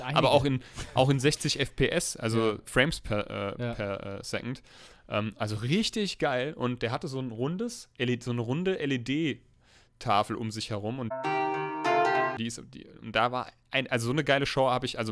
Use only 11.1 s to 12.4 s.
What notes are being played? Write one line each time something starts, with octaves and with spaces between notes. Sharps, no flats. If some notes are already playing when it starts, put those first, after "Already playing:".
Already playing: C3
D#3 G4
D#3
C3 F4 A4
G4
C3